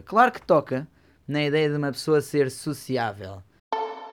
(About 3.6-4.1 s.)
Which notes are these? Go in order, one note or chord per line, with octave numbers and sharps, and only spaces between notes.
A4